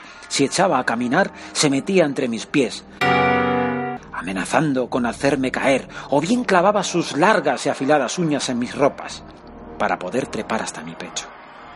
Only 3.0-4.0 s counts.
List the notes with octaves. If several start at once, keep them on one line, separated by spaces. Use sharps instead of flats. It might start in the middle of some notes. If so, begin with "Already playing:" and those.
F#2 C#3 B3 G4 A#4 F#5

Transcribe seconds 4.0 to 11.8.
amenazando con hacerme caer, o bien clavaba sus largas y afiladas uñas en mis ropas, para poder trepar hasta mi pecho.